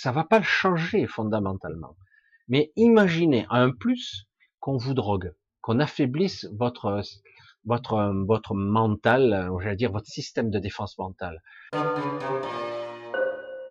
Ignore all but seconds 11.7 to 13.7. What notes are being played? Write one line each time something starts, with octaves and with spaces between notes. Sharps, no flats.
D3 B4
C#3
C3
A#2
C5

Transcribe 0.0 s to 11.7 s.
Ça va pas le changer fondamentalement. Mais imaginez un plus qu'on vous drogue, qu'on affaiblisse votre votre votre mental, j'allais dire votre système de défense mentale,